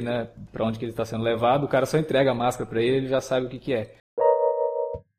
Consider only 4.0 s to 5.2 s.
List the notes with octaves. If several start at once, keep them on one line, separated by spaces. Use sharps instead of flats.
A#4 B4 C#5 D#5 A#5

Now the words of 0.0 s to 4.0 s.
né, para onde que ele está sendo levado. O cara só entrega a máscara para ele, ele já sabe o que, que é.